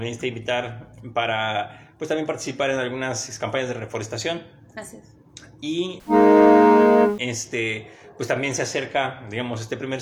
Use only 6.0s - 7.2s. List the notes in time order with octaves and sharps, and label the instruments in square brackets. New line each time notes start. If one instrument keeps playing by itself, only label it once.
[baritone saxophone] G#3 [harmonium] A#3 D#4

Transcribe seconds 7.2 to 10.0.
este, pues también se acerca, digamos, este primer